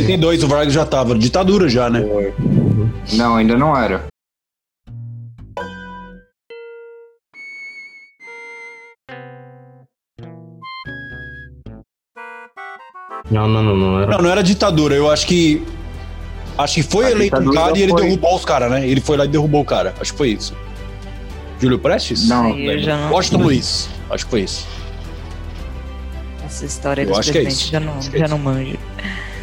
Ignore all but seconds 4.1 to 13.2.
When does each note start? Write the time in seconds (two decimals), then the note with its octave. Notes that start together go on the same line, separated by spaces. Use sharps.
4.87 A#2 C#3
5.38 G#1
5.57 F1 F#3 B4 G6
6.50 A#4
7.35 C#7
8.21 A#4 C7
9.09 C3 B3 C4
10.18 A#2 E3
10.62 C6
10.85 D2 B2 C#4 G#6
11.10 C#2 B2
11.66 G#1 A2
12.16 A#3 B4
12.57 G4 E5 F#5 C#6
12.79 C5 A#5
12.94 F#4
13.10 A3 C4 E4 G4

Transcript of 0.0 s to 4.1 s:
32 o Vargas já tava. Ditadura já, né? foi. Não, ainda não era.